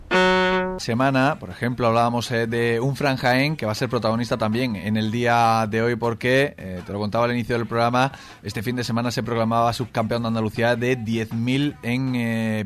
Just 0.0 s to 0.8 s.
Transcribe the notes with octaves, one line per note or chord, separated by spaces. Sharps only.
F#3